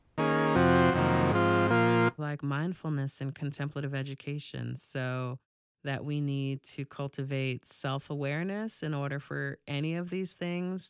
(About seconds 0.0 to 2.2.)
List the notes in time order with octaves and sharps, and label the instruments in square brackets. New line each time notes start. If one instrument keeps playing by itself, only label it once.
[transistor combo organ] D#3 A#3 C#4 G#4
F2 C3 F3 C4 F#4
F2 C3 D#3 F#3 A#3
G#2 F3 C4 F4
A#2 F3 A#3 F4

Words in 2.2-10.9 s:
like mindfulness and contemplative education. So that we need to cultivate self awareness in order for any of these things